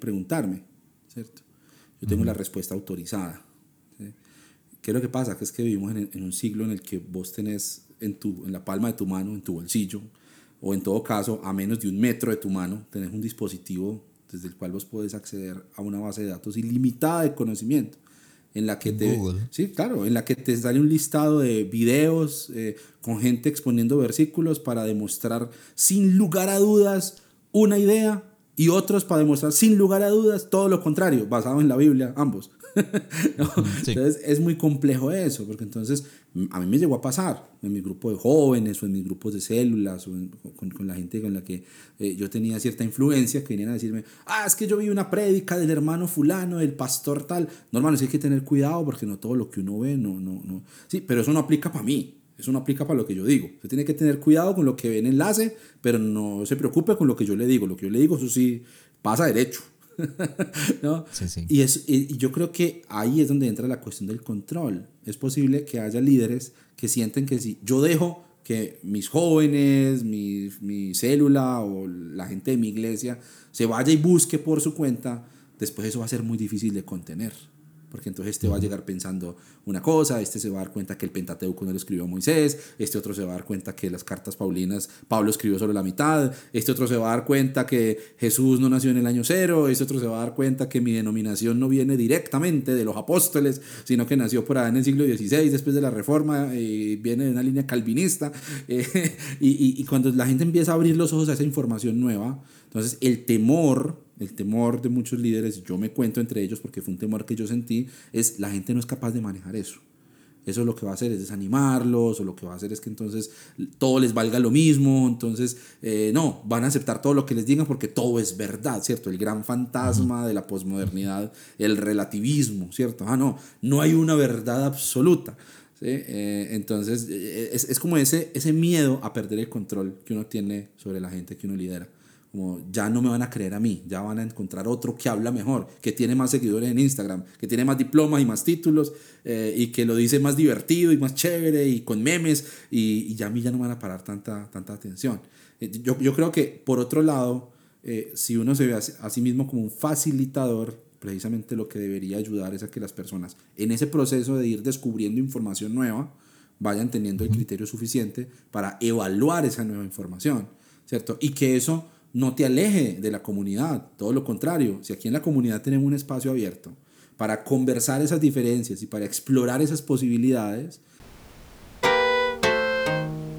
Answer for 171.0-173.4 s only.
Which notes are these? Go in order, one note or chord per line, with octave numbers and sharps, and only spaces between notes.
A#3 G4 A#4 B4
A3 F#4 C5 E5
D#3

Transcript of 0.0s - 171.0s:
preguntarme, ¿cierto? Yo tengo la respuesta autorizada. ¿Qué es lo que pasa? Que es que vivimos en, en, un siglo en el que vos tenés en, tu, en la palma de tu mano, en tu bolsillo, o en todo caso a menos de un metro de tu mano, tenés un dispositivo desde el cual vos podés acceder a una base de datos ilimitada de conocimiento en la que te sí claro en la que te sale un listado de videos eh, con gente exponiendo versículos para demostrar sin lugar a dudas una idea y otros para demostrar sin lugar a dudas todo lo contrario basado en la Biblia ambos Entonces es muy complejo eso, porque entonces a mí me llegó a pasar en mi grupo de jóvenes o en mis grupos de células o con, con, la gente con la que eh, yo tenía cierta influencia que venían a decirme, ah, es que yo vi una prédica del hermano fulano, del pastor tal. No, hay que tener cuidado porque no todo lo que uno ve, no, no, no. Sí, pero eso no aplica para mí. Eso no aplica para lo que yo digo. Usted tiene que tener cuidado con lo que ve en enlace, pero no se preocupe con lo que yo le digo. Lo que yo le digo, eso sí, pasa derecho. ¿no? Y, es, y yo creo que ahí es donde entra la cuestión del control. Es posible que haya líderes que sienten que si yo dejo que mis jóvenes, mi, mi célula o la gente de mi iglesia se vaya y busque por su cuenta, después eso va a ser muy difícil de contener porque entonces este va a llegar pensando una cosa, este se va a dar cuenta que el Pentateuco no lo escribió Moisés, este otro se va a dar cuenta que las cartas paulinas Pablo escribió solo la mitad, este otro se va a dar cuenta que Jesús no nació en el año cero, este otro se va a dar cuenta que mi denominación no viene directamente de los apóstoles, sino que nació por ahí en el siglo XVI, después de la Reforma, y viene de una línea calvinista, eh, y, y cuando la gente empieza a abrir los ojos a esa información nueva, entonces el temor el temor de muchos líderes, yo me cuento entre ellos porque fue un temor que yo sentí, es la gente no es capaz de manejar eso. Eso lo que va a hacer es desanimarlos o lo que va a hacer es que entonces todo les valga lo mismo, entonces eh, no, van a aceptar todo lo que les digan porque todo es verdad, ¿cierto? El gran fantasma de la posmodernidad, el relativismo, ¿cierto? Ah, no, no hay una verdad absoluta. ¿sí? Eh, entonces eh, es, es como ese, ese miedo a perder el control que uno tiene sobre la gente que uno lidera como ya no me van a creer a mí, ya van a encontrar otro que habla mejor, que tiene más seguidores en Instagram, que tiene más diplomas y más títulos eh, y que lo dice más divertido y más chévere y con memes y, ya a mí ya no me van a parar tanta, tanta atención. Eh, yo, yo, creo que por otro lado, eh, si uno se ve a, sí mismo como un facilitador, precisamente lo que debería ayudar es a que las personas en ese proceso de ir descubriendo información nueva vayan teniendo el criterio suficiente para evaluar esa nueva información, ¿cierto? Y que eso no te aleje de la comunidad, todo lo contrario, si aquí en la comunidad tenemos un espacio abierto para conversar esas diferencias y para explorar esas posibilidades,